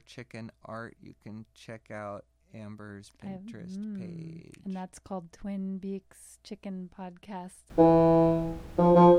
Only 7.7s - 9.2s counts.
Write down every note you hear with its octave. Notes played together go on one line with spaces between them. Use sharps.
E3
F3
F3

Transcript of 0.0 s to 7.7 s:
chicken art, you can check out Amber's I have- Pinterest mm, page. And that's called Twin Beaks Chicken Podcast